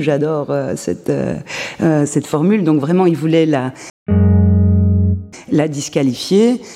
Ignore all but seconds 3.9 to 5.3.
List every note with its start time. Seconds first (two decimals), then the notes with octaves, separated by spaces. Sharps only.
4.08 F#2 G#3